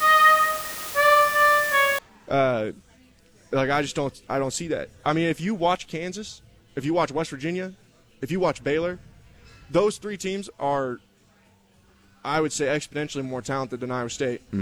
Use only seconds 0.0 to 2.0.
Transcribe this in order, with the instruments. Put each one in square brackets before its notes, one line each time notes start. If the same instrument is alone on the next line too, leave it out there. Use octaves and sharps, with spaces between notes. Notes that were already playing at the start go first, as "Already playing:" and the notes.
Already playing: [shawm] D#5
D5
D5
C#5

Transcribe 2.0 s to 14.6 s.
uh, like I just don't I don't see that. I mean, if you watch Kansas, if you watch West Virginia, if you watch Baylor, those three teams are I would say exponentially more talented than Iowa State